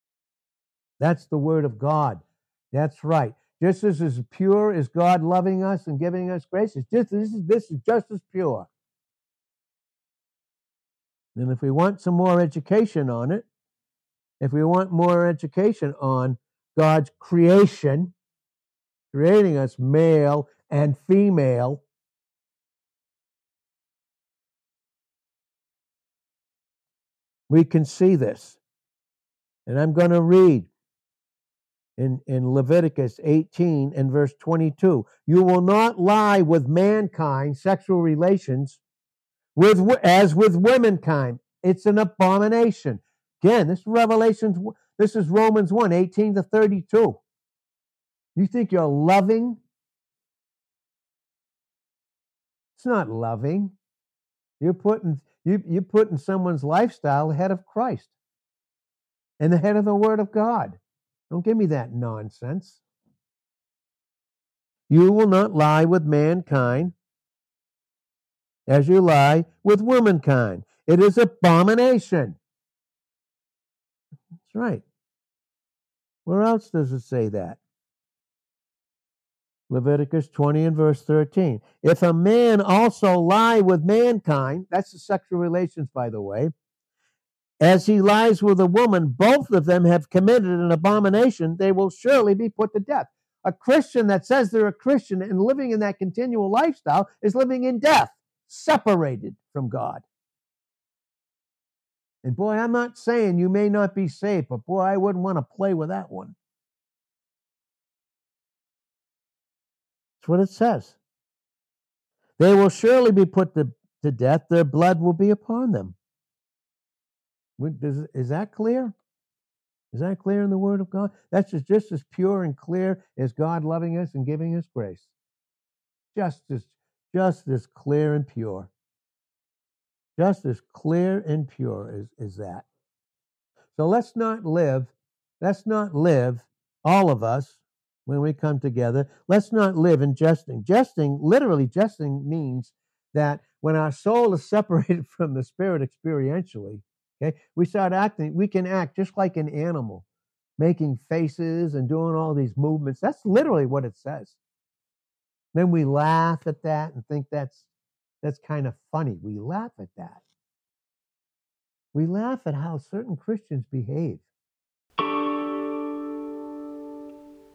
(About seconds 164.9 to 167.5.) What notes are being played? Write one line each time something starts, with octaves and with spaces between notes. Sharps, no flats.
D4 G4 A4 C#6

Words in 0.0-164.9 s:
That's the Word of God. That's right. Just as pure as God loving us and giving us grace, it's just this is this is just as pure. And if we want some more education on it, if we want more education on God's creation, creating us male and female. We can see this. And I'm going to read in, in Leviticus 18 and verse 22. You will not lie with mankind, sexual relations, with as with womankind. It's an abomination. Again, this is Revelations, this is Romans 1, 18 to 32. You think you're loving? It's not loving. You're putting you you're putting someone's lifestyle ahead of Christ and ahead of the Word of God. Don't give me that nonsense. You will not lie with mankind as you lie with womankind. It is abomination. That's right. Where else does it say that? Leviticus 20 and verse 13. If a man also lie with mankind, that's the sexual relations, by the way, as he lies with a woman, both of them have committed an abomination, they will surely be put to death. A Christian that says they're a Christian and living in that continual lifestyle is living in death, separated from God. And boy, I'm not saying you may not be saved, but boy, I wouldn't want to play with that one. That's what it says. They will surely be put to, to death, their blood will be upon them. Is, is that clear? Is that clear in the Word of God? That's just, just as pure and clear as God loving us and giving us grace. Just as, just as clear and pure. Just as clear and pure as, as that. So let's not live, let's not live, all of us, when we come together, let's not live in jesting. Jesting, literally, jesting means that when our soul is separated from the spirit experientially, Okay. We start acting, we can act just like an animal, making faces and doing all these movements. That's literally what it says. Then we laugh at that and think that's that's kind of funny. We laugh at that. We laugh at how certain Christians behave.